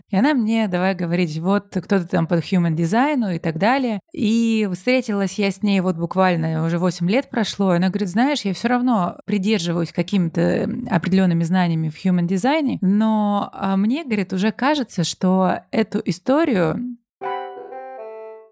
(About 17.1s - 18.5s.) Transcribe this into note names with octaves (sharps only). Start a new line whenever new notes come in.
C4 G4 F#5 B5
C#2
C4
A3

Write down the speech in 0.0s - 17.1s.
И она мне давай говорить, вот кто-то там под human дизайну и так далее. И встретилась я с ней вот буквально уже 8 лет прошло. И она говорит, знаешь, я все равно придерживаюсь какими-то определенными знаниями в human дизайне, но а, мне, говорит, уже кажется, что эту историю